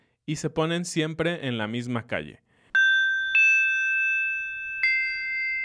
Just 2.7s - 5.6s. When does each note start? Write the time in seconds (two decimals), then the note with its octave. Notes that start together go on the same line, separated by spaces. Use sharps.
2.75 G6
3.35 E7
4.83 C7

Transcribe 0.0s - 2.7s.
y se ponen siempre en la misma calle.